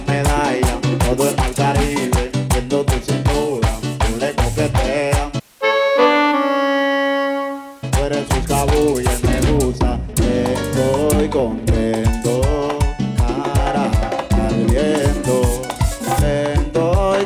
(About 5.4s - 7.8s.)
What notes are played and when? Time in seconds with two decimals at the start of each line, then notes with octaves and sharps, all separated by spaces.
5.63 A4 C#5
5.98 B3 D4
6.33 C#4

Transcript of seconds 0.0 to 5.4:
medalla, todo el Caribe, viendo tu cintura, coqueteas,